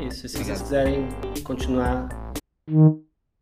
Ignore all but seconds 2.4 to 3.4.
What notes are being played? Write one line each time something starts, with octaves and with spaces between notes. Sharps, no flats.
D#3